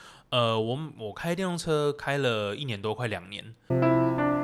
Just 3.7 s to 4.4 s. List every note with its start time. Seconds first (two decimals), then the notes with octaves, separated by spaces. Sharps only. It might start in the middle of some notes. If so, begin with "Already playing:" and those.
Already playing: C3 F3
3.82 E4
4.18 D4